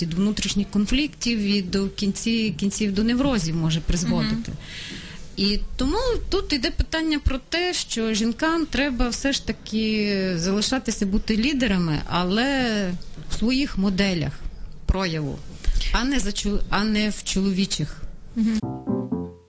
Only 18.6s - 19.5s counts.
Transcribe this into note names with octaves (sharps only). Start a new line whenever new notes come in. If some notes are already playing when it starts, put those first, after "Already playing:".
C2
B2 G3 C4
F2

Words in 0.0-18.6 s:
і до внутрішніх конфліктів, і до кінці, кінців до неврозів може призводити. І тому тут йде питання про те, що жінкам треба все ж таки залишатися бути лідерами, але в своїх моделях. прояву, а не, за, а не в чоловічих.